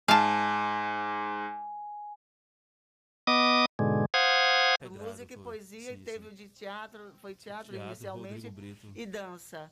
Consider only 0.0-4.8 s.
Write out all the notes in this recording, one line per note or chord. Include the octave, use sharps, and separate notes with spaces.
G#2 F5 G#5 A5
B3 D#5 D6 D#6
G#2 B2 D3 G#3
C5 F5 F#5 D#6 G#6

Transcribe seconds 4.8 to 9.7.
Foi integrado música foi. e poesia, sim, e teve sim. o de teatro, foi teatro, teatro inicialmente, e dança.